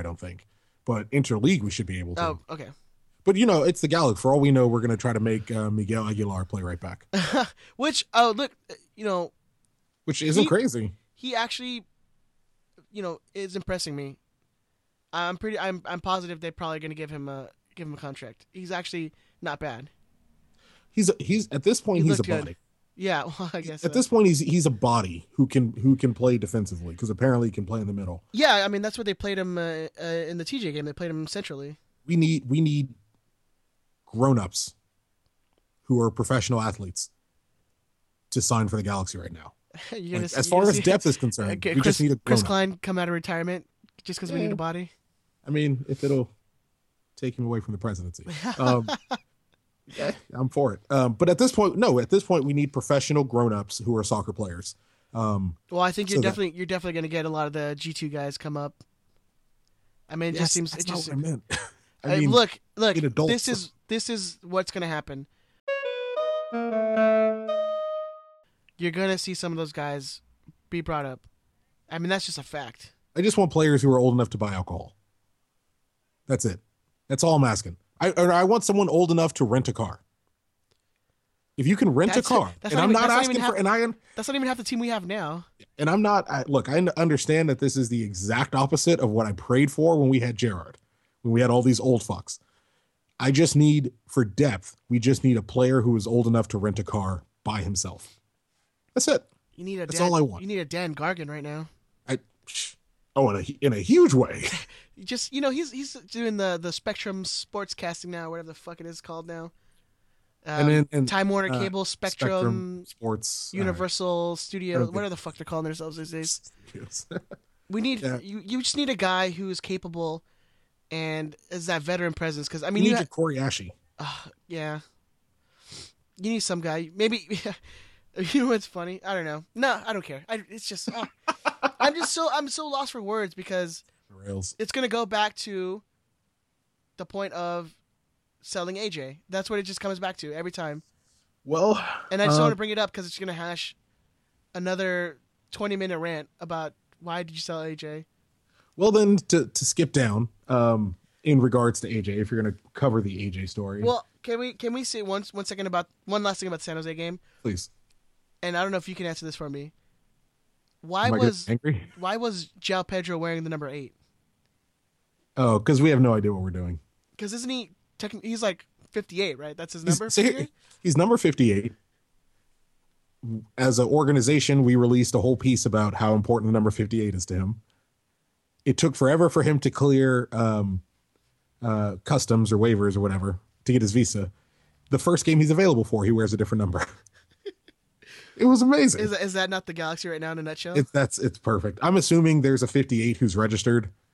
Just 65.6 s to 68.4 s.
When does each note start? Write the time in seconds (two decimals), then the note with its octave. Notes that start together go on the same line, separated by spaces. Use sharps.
65.68 C#5
65.85 B4
66.16 D#5
66.53 A#3
66.71 A3
66.96 A3
67.48 D#5